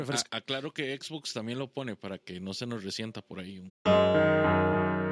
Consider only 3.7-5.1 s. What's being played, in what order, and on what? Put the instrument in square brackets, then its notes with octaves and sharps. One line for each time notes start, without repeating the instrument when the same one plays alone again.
[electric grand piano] F#2 [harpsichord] G#3
[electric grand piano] D#3
F#2
F#2